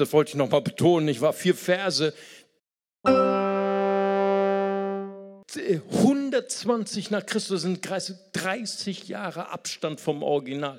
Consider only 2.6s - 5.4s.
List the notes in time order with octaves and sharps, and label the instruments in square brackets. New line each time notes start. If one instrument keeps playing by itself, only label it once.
[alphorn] G3 [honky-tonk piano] C4 E6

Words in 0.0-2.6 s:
Das wollte ich nochmal betonen. Ich war vier Verse.